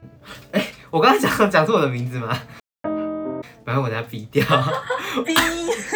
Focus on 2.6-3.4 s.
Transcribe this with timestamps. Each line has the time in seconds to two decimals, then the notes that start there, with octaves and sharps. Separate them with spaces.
2.84 F1 D#4
3.25 C3